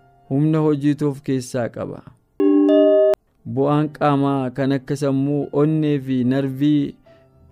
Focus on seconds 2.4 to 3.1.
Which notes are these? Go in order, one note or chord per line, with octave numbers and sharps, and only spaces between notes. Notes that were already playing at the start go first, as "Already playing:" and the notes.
Already playing: D4 G4
D#5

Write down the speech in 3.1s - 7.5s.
Bu'aan qaamaa kan akka sammuu onnee fi narvii